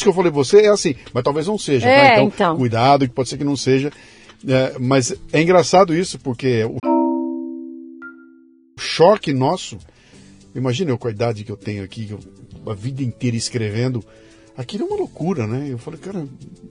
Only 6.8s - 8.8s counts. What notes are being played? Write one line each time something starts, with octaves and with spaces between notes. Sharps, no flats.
C4 E4 D5 E5 A#5
F6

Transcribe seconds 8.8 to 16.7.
choque nosso, imagina eu com a idade que eu tenho aqui, eu, a vida inteira escrevendo, aquilo é uma loucura, né? Eu falei, cara,